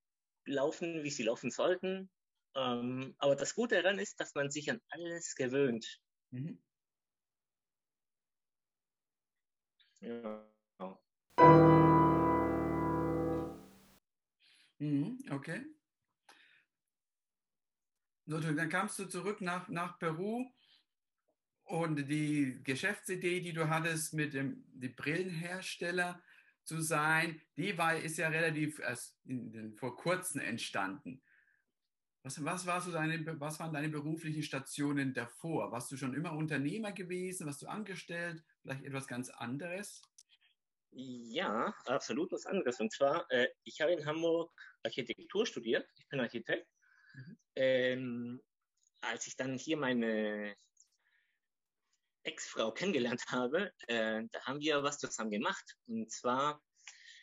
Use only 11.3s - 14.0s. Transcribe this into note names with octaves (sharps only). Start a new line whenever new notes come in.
D#1 D#3 E4 B4 B5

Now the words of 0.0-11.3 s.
laufen, wie sie laufen sollten. Ähm, aber das Gute daran ist, dass man sich an alles gewöhnt. Mhm. Ja.